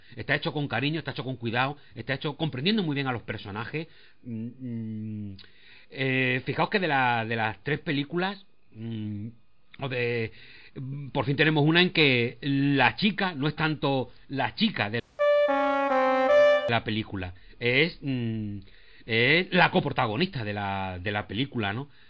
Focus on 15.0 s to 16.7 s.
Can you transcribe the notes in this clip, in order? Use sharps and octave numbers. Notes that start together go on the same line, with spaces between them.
D5
C#4
C4
D5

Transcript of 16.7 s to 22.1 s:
la película, es es la coprotagonista de la, de la película, ¿no?